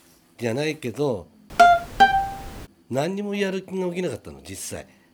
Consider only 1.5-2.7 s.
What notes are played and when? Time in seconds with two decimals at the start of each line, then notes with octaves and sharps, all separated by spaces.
1.60 F5
2.00 G5